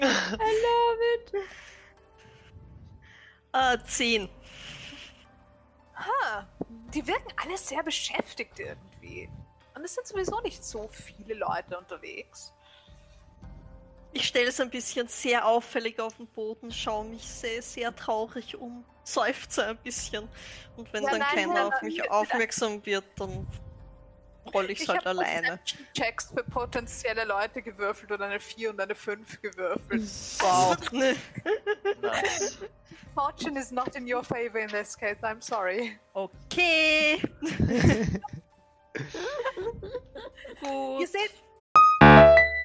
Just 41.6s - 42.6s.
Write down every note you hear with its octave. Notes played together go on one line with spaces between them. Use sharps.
D#6
D2
E5
B6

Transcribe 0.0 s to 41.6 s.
I love it. Äh, zehn. Ha, die wirken alle sehr beschäftigt irgendwie. Und es sind sowieso nicht so viele Leute unterwegs. Ich stelle es ein bisschen sehr auffällig auf den Boden, schaue mich sehr, sehr traurig um, seufze ein bisschen. Und wenn Ja, dann nein, keiner ja, auf mich aufmerksam wird, dann rolle ich es halt alleine. Perception Checks für potenzielle Leute gewürfelt und eine 4 und eine 5 gewürfelt. Wow. Ne. Nice. Fortune is not in your favor in this case, I'm sorry. Okay. Ihr Gut. seht,